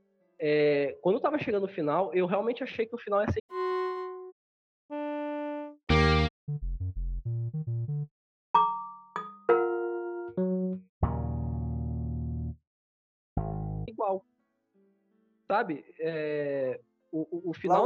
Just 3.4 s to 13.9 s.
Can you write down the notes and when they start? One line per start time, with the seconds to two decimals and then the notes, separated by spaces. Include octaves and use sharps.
3.51 F#4 C6
4.91 D4
5.90 D#2 A#3 G4
6.48 D3
6.62 F1
6.80 F#2
6.96 F1
7.25 A#2
7.53 D#3
7.67 A#2
7.88 D3
8.54 A#5 D6
9.16 D#6
9.49 F4 A#4 F#5 A#5 F6
10.38 F#3
11.02 D#2 A#2 C#3 F#3
13.37 G#1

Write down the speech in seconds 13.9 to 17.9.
igual. Sabe? É, o, o, final.